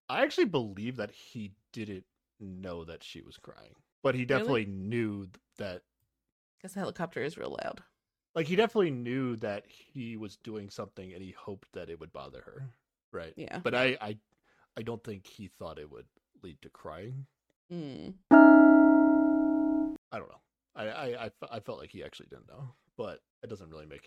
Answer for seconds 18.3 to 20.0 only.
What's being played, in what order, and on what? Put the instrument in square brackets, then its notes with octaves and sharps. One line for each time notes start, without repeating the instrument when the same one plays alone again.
[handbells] C#4 D#4 E5 F6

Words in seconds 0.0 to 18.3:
I actually believe that he didn't know that she was crying, but he definitely knew that. Because the helicopter is real loud. Like he definitely knew that he was doing something, and he hoped that it would bother her, right? Yeah. But I, I, I don't think he thought it would lead to crying. Mm.